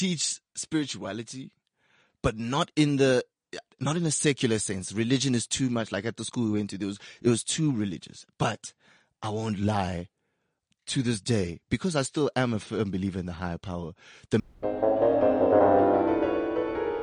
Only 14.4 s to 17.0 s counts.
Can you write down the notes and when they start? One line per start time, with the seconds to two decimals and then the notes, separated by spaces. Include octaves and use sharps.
14.63 G#2 C4
14.82 A2 C#4
14.96 D4
15.01 A#2 C#4 D#4
15.12 D#4
15.21 G#2 C4 D4
15.40 F#2
15.50 G#2 C#4 D#4
15.60 G2
15.79 D#4 F4
15.93 E4 F#4
16.07 A4 B4
16.22 B4 C#5
16.56 A4 B4
16.67 A4
16.75 G#4 A#4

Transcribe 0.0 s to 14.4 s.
teach spirituality, but not in the not in a secular sense. Religion is too much. Like at the school we went to, was it was too religious. But I won't lie. To this day, because I still am a firm believer in the higher power, the